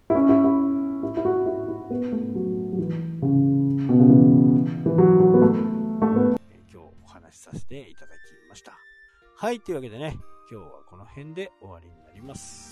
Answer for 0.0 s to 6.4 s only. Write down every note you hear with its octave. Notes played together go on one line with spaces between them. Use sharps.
E4
C#4
E4
E4
E4
E4
F#4
E4
E4
B3
A3
F#3
F#3
E3
C#3
B2
C#3
E3
E3
F#3
F#3
B3
A3
A3
B3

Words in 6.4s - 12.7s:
え今日お話しさせていただきました。はい、というわけでね、今日はこの辺で終わりになります。